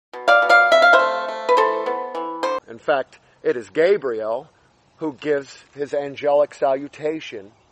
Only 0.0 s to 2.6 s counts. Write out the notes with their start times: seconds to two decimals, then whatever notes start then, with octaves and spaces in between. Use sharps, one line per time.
0.13 B2
0.28 D5 F5
0.42 B2
0.49 D5 F5
0.71 C3 E5
0.82 F5
0.93 C5 E5
0.99 A3
1.28 A3
1.49 B4
1.57 E3 A4 C5
1.86 B3
2.15 E3
2.43 D3 C5